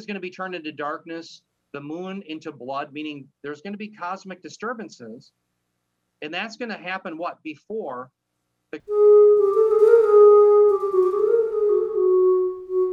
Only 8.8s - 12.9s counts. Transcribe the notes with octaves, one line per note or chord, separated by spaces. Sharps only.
G#4
G4
A4
G#4
A4
A#4
A4
G#4
G4
G4
F#4
G4
G#4
A4
A#4
A4
G#4
F#4
A4
G#4
F#4
F#4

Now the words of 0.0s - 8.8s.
going to be turned into darkness, the moon into blood, meaning there's going to be cosmic disturbances. And that's going to happen what? Before the